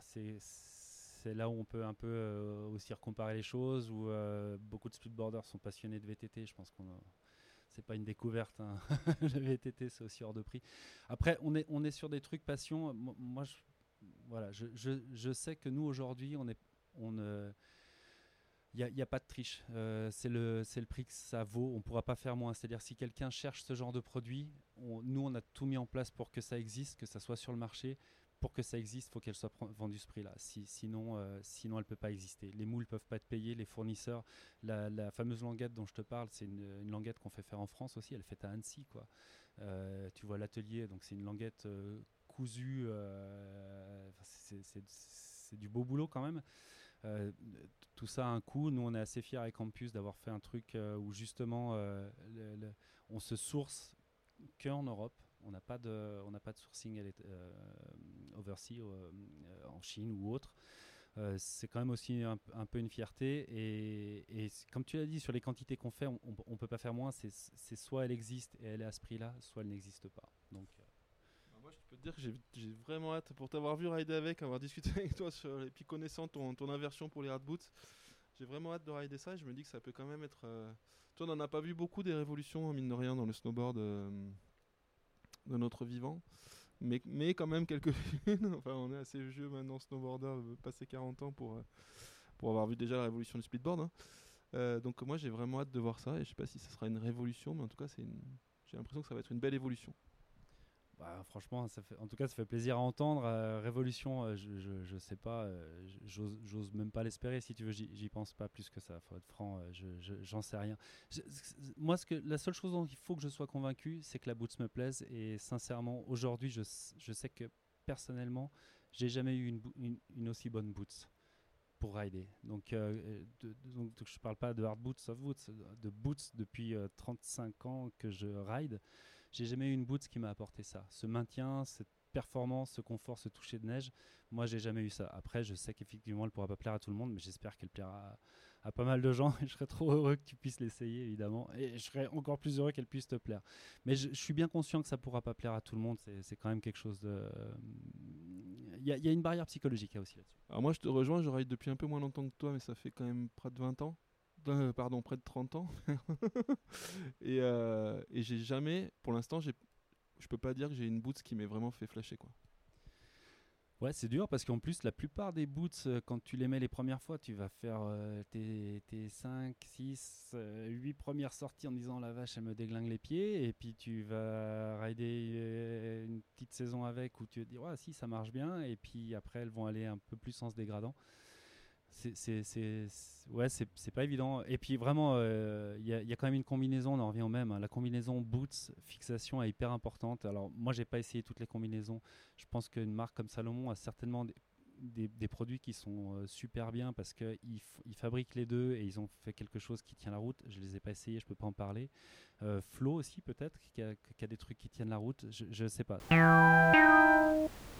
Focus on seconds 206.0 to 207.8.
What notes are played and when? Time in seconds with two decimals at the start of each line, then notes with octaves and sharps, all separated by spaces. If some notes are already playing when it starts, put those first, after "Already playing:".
206.11 E3 E4 G5
206.73 D#4